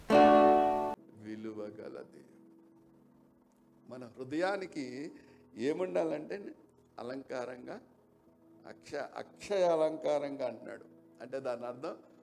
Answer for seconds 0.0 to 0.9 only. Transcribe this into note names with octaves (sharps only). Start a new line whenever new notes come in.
A3 D4 F#4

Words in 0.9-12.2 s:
విలువగలది మన హృదయానికి ఏముండాలంటే అలంకారంగా అక్ష అక్షయ అలంకారంగా అంటున్నాడు. అంటే దాని అర్థం